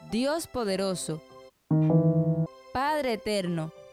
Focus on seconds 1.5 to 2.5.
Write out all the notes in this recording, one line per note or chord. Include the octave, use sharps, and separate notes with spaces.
D#3
E3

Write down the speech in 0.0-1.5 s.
Dios poderoso,